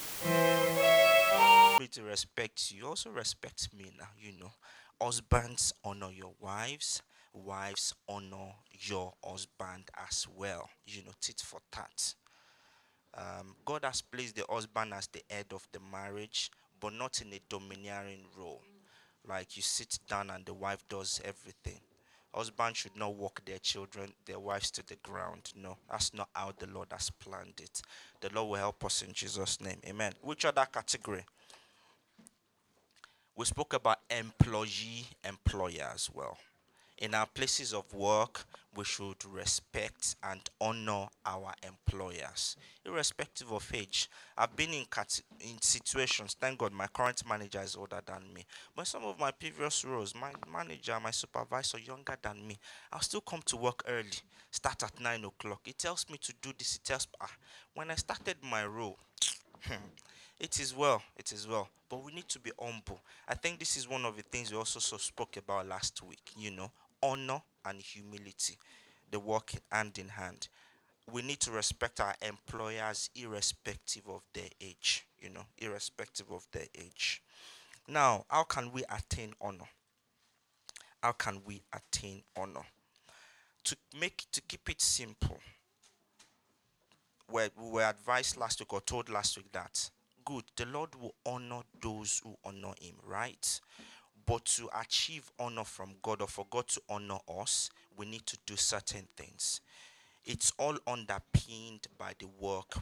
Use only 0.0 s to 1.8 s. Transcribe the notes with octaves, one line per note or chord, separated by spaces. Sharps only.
E3 C5
C#5 E5
G3 A#4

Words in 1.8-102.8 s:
me to respect you also respect me now you know. Husbands honor your wives wives honor your husband as well you know tit for tat. Um, god has placed the husband as the head of the marriage but not in a domineering role like you sit down and the wife does everything. Husbands should not walk their children, their wives to the ground. No, that's not how the Lord has planned it. The Lord will help us in Jesus' name. Amen. Which other category? We spoke about employee, employer as well in our places of work, we should respect and honor our employers, irrespective of age. I've been in, cat- in situations, thank God my current manager is older than me, but some of my previous roles, my manager, my supervisor, younger than me, I'll still come to work early, start at 9 o'clock. It tells me to do this, it tells ah, when I started my role, It is well, it is well. But we need to be humble. I think this is one of the things we also so spoke about last week, you know, honor and humility. They work hand in hand. We need to respect our employers irrespective of their age, you know, irrespective of their age. Now, how can we attain honor? How can we attain honor? To make to keep it simple, we were advised last week or told last week that good, the Lord will honor those who honor him, right? But to achieve honor from God or for God to honor us, we need to do certain things. It's all underpinned by the work